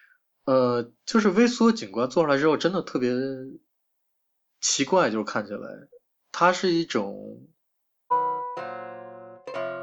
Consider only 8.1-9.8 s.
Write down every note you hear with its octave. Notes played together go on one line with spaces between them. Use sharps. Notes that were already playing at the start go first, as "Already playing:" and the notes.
Already playing: D#3 F#3 B4
A#2 F#3 C5
C5
C3 F3 C#5